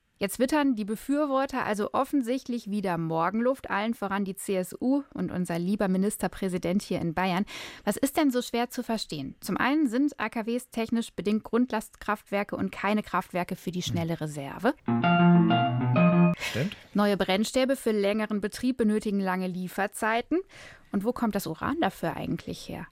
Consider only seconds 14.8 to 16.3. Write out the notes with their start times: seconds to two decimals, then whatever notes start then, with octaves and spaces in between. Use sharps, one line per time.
14.88 A#2
15.03 F3 F5
15.19 F3
15.35 A2
15.50 B2 F5
15.65 B2
15.81 B2
15.96 F3 D#5
16.12 F3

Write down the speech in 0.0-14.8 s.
Jetzt wittern die Befürworter also offensichtlich wieder Morgenluft, allen voran die CSU und unser lieber Ministerpräsident hier in Bayern. Was ist denn so schwer zu verstehen? Zum einen sind AKWs technisch bedingt Grundlastkraftwerke und keine Kraftwerke für die schnelle Reserve.